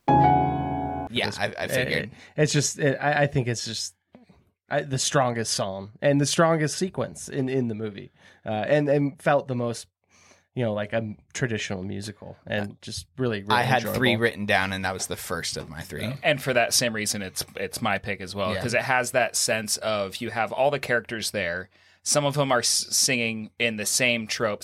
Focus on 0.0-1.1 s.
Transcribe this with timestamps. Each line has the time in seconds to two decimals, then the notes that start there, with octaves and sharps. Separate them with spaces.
0.07 E1 D2 C#3 E3 G#5
0.24 F#5